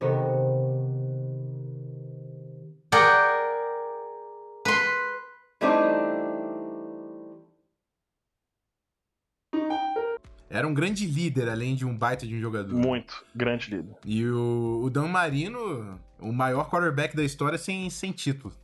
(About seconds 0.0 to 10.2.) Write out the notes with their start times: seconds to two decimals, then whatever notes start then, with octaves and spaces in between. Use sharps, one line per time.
0.01 C3 D#3 B3
2.92 G#4 A#4 D5 F#5 G5
4.65 B4 C6
5.61 E3 G3 A3 C4 D4 D#4
9.53 D#4
9.70 G5
9.96 A#4